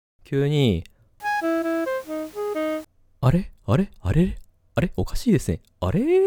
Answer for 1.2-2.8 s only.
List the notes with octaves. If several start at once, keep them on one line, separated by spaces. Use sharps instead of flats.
G#5
E4
E4
C5
D#4
G#4
D#4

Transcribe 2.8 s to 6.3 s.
あれ？あれ？あれ？あれ？おかしいですね。あれ？